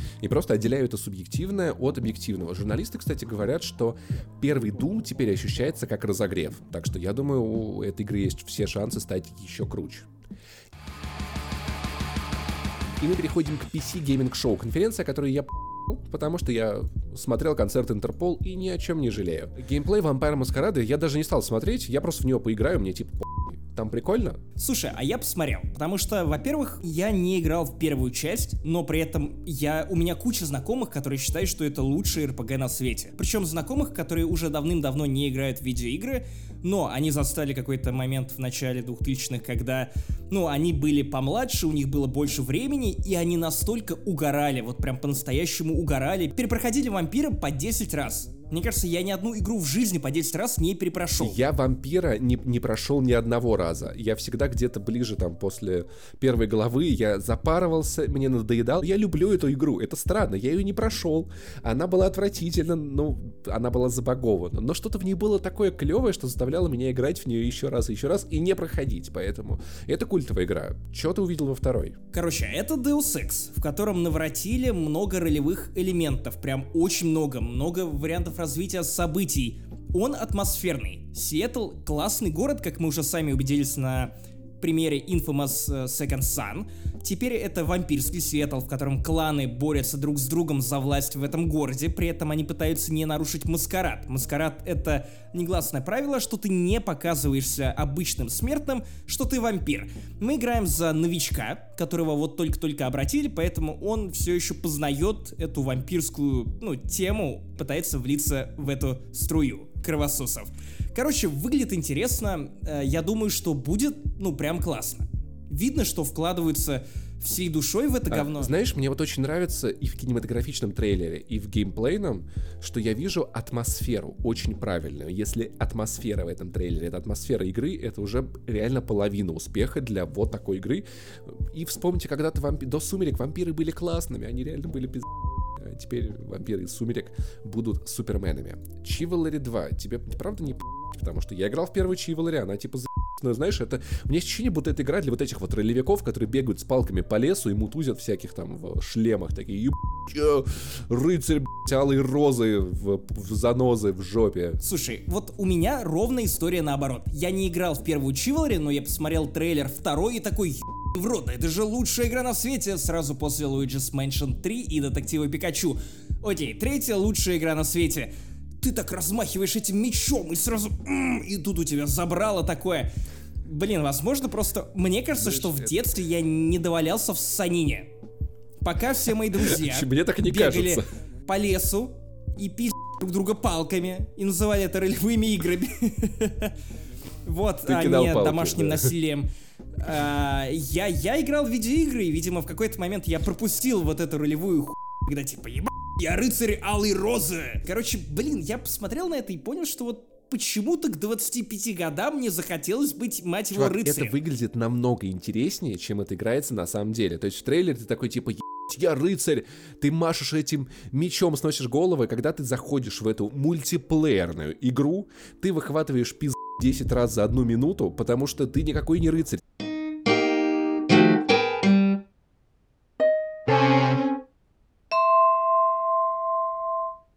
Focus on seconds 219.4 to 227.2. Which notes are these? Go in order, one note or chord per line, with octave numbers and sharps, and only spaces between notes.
D#4
A#3 D#4 G4
D#3 F3 A3 F#4 G4
G#4 A#4 B4 G5 A5
G3
D#5
C3 C4 C#4 A4
E5 C6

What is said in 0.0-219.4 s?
и просто отделяю это субъективное от объективного. Журналисты, кстати, говорят, что первый Doom теперь ощущается как разогрев. Так что я думаю, у этой игры есть все шансы стать еще круче. И мы переходим к PC Gaming Show, конференция, которую я потому что я смотрел концерт Интерпол и ни о чем не жалею. Геймплей Vampire Masquerade я даже не стал смотреть, я просто в него поиграю, мне типа там прикольно? Слушай, а я посмотрел, потому что, во-первых, я не играл в первую часть, но при этом я, у меня куча знакомых, которые считают, что это лучший РПГ на свете. Причем знакомых, которые уже давным-давно не играют в видеоигры, но они застали какой-то момент в начале 2000-х, когда, ну, они были помладше, у них было больше времени, и они настолько угорали, вот прям по-настоящему угорали, перепроходили вампира по 10 раз. Мне кажется, я ни одну игру в жизни по 10 раз не перепрошел. Я вампира не, не прошел ни одного раза. Я всегда где-то ближе, там, после первой главы, я запарывался, мне надоедал. Я люблю эту игру. Это странно, я ее не прошел. Она была отвратительна, ну, она была забагована. Но что-то в ней было такое клевое, что заставляло меня играть в нее еще раз и еще раз и не проходить. Поэтому это культовая игра. Что ты увидел во второй? Короче, это Deus Ex, в котором наворотили много ролевых элементов. Прям очень много. Много вариантов развития событий. Он атмосферный. Сиэтл— классный город, как мы уже сами убедились на примере Infamous э, Second Son. Теперь это вампирский Сиэтл, в котором кланы борются друг с другом за власть в этом городе, при этом они пытаются не нарушить маскарад. Маскарад— это негласное правило, что ты не показываешься обычным смертным, что ты вампир. Мы играем за новичка, которого вот только-только обратили, поэтому он все еще познает эту вампирскую, ну, тему, пытается влиться в эту струю кровососов. Короче, выглядит интересно. Э, я думаю, что будет, ну, прям классно. Видно, что вкладываются всей душой в это а, говно. Знаешь, мне вот очень нравится и в кинематографичном трейлере, и в геймплейном, что я вижу атмосферу очень правильную. Если атмосфера в этом трейлере, это атмосфера игры, это уже реально половина успеха для вот такой игры. И вспомните, когда-то вампи... до «Сумерек» вампиры были классными, они реально были пиз... Теперь вампиры из «Сумерек» будут суперменами. Chivalry 2, тебе правда не потому что я играл в первую Chivalry, она типа за но знаешь, это... У меня ощущение, будто это игра для вот этих вот ролевиков, которые бегают с палками по лесу и мутузят всяких там в шлемах, такие, ебать, рыцарь, блядь, розы в, в занозы в жопе. Слушай, вот у меня ровная история наоборот. Я не играл в первую Chivalry, но я посмотрел трейлер второй и такой, в рот, это же лучшая игра на свете, сразу после Luigi's Mansion 3 и Детектива Пикачу. Окей, третья лучшая игра на свете ты так размахиваешь этим мечом и сразу... И тут у тебя забрало такое. Блин, возможно, просто... Мне кажется, Знаешь, что в детстве я не довалялся в санине. Пока все мои друзья Мне так не бегали кажется. по лесу и пи*** друг друга палками и называли это ролевыми играми. Вот, а не домашним насилием. А, я, я играл в видеоигры, и, видимо, в какой-то момент я пропустил вот эту ролевую ху... когда типа, еба, я рыцарь Алой Розы. Короче, блин, я посмотрел на это и понял, что вот почему-то к 25 годам мне захотелось быть, мать его, Чувак, рыцарем. это выглядит намного интереснее, чем это играется на самом деле. То есть в трейлере ты такой типа, я рыцарь, ты машешь этим мечом, сносишь головы, когда ты заходишь в эту мультиплеерную игру, ты выхватываешь пиз 10 раз за одну минуту, потому что ты никакой не рыцарь.